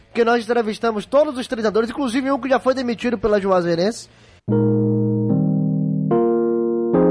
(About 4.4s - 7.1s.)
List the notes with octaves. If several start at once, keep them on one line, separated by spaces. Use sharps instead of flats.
A#2 G#3 D#4 A#4
D#3 G3 C4
A#3 F4 A#4
F3 C4 D#4 G#4 C5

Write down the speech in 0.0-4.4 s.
Porque nós entrevistamos todos os treinadores, inclusive um que já foi demitido pela Juazeirense.